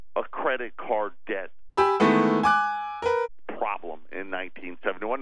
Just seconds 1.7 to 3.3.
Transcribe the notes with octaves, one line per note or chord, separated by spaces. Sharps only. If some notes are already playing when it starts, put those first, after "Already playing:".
G4 G#5 B5 E6
D#3 E3 G#3 A3 B3
G#5 D6 F#6
A#4 B4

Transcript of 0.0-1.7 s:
a credit card debt